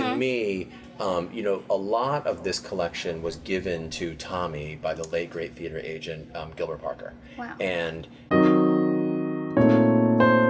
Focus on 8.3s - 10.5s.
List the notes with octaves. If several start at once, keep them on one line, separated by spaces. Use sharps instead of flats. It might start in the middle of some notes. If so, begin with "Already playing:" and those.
D#3 F#3 C4 D#4 D#5
A#2 A3 C4 D#4 C#5
C5